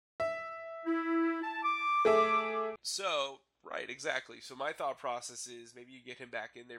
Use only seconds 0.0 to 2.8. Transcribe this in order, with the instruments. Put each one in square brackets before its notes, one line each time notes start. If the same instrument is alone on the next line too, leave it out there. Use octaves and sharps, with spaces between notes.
[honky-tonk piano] E5
[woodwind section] E4
A5
D6
[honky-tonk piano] A3 G#4 E5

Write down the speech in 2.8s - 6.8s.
So, right, exactly. So my thought process is maybe you get him back in there.